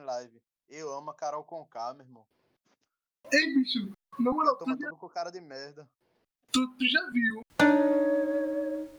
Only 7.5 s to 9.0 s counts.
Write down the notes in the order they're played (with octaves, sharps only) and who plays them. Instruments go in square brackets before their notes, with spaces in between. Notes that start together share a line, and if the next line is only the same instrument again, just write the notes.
[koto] D4 [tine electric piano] D#4 [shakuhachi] C#5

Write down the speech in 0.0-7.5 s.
live. Eu amo a Carol Conká, meu irmão. Ei, bicho, na moral, Eu tô tu, já- matando com cara de merda. tu, tu já viu